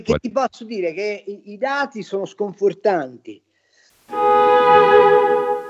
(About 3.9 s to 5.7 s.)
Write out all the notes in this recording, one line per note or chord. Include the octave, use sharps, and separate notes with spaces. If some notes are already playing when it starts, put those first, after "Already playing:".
G#4 B4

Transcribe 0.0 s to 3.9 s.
che ti posso dire che i, i dati sono sconfortanti.